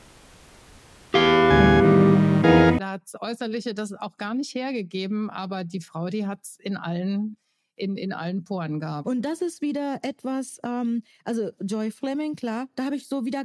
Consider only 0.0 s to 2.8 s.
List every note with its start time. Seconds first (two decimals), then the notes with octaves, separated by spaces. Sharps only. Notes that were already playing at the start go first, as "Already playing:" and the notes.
1.14 E2 G4 F5
1.50 D2 A2 G3 G#5
1.84 D#3
2.44 F2 E3 B3 D#4 G#4 A#4 F5